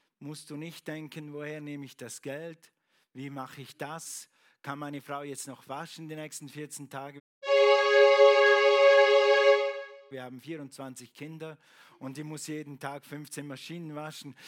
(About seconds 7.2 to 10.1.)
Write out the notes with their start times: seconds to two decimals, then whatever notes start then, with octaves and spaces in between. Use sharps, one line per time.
7.42 G#4 C#5